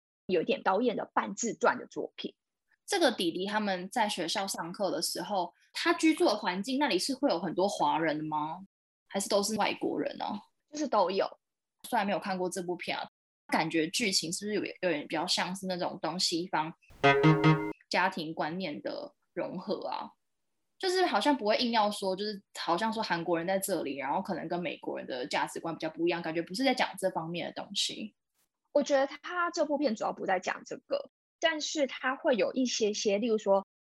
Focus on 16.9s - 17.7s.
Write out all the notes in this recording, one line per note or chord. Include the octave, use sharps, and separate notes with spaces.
C#3
D#3
D#3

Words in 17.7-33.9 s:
家庭观念的融合啊？就是好像不会硬要说，就是好像说韩国人在这里，然后可能跟美国人的价值观比较不一样，感觉不是在讲这方面的东西。我觉得他这部片主要不在讲这个，但是他会有一些些，例如说，